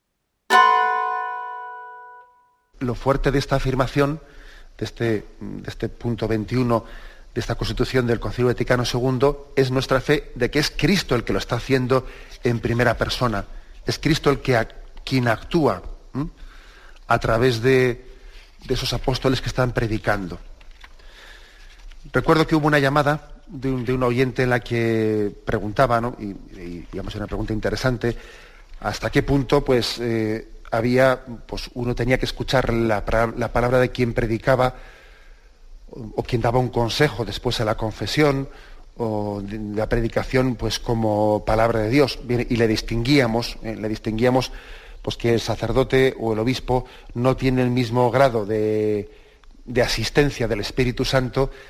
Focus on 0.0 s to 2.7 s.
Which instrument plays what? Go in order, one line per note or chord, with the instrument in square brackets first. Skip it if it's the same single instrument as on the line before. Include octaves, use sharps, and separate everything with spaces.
[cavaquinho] A4 B4 F#5 C6